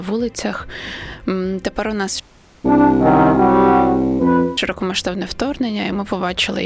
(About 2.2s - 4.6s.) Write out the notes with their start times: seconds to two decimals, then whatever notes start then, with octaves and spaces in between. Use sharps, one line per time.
2.65 C2 D4
3.00 F#2 D#3
3.36 F#3 G3 F#4
4.20 F2 B4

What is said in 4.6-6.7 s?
широкомасштабне вторгнення, і ми побачили